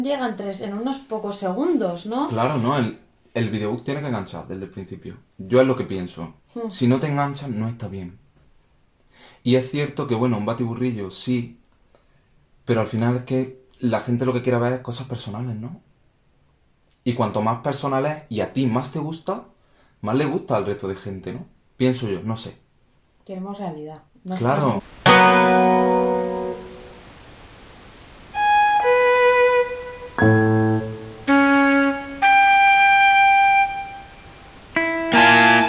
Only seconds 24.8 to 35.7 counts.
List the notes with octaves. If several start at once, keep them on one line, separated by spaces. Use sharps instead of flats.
F#3 A#3 B3 B4
G#5
B4
A2 G#6
C#4
G5
E4
A#3 F4 G#5 A5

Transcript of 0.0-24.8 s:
llega en, tres, en unos pocos segundos, ¿no? Claro, ¿no? El, el videobook tiene que enganchar desde el principio. Yo es lo que pienso. Hmm. Si no te enganchan, no está bien. Y es cierto que, bueno, un batiburrillo sí, pero al final es que la gente lo que quiere ver es cosas personales, ¿no? Y cuanto más personal es y a ti más te gusta, más le gusta al resto de gente, ¿no? Pienso yo, no sé. Queremos realidad. Nos, claro,